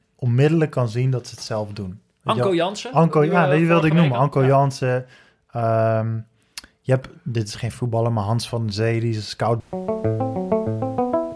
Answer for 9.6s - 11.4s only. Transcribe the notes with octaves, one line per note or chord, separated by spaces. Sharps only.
F#3
A3
A2
C4
F#3
A3
A2
C4
B3
E4